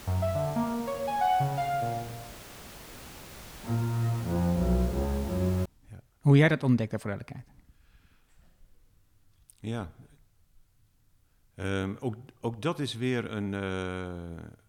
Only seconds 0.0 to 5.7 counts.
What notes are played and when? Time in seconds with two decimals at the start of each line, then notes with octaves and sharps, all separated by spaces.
0.07 F#2
0.22 E5
0.35 D3
0.56 A#3
0.87 C#5
1.07 G#5
1.21 F#5
1.40 C#3
1.57 F5
1.82 A#2
3.65 A#2
4.24 F2
4.58 B1
4.91 C#2
5.26 F#2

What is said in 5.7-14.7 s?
Ja. Hoe jij dat ontdekt, voor duidelijkheid. Ja. Ehm, ook, ook dat is weer een, eh,